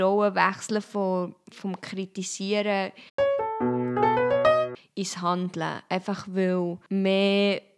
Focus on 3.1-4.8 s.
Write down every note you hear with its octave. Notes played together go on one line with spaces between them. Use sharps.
C#5
A4
B2
G#4
A4
B4
C#5
D#5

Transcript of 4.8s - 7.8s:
ins Handeln. Einfach weil mehr